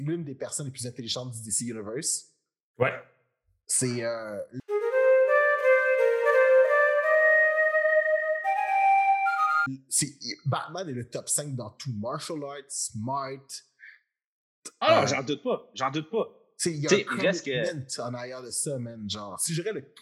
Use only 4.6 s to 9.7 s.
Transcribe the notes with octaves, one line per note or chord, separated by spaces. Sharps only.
G#4
A#4
C5
D5
D5
C5
A#4
D5
C5
D#5
D5
D#5
G5
G#5
G5
F6
D#6
F6